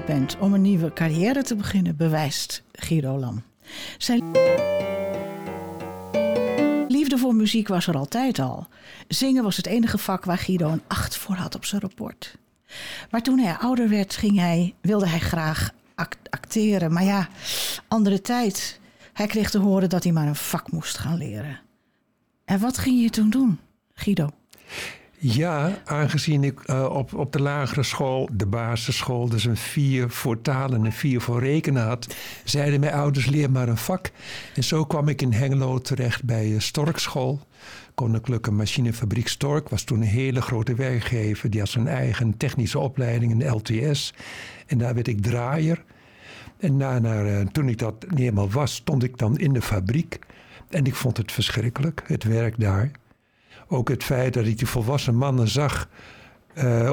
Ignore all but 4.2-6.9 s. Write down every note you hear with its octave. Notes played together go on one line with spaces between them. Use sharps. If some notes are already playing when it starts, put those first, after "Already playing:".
Already playing: E3
C5
F#2
D5
G3
E3
F#2
F#2
A3 D5
B4
F#3
D4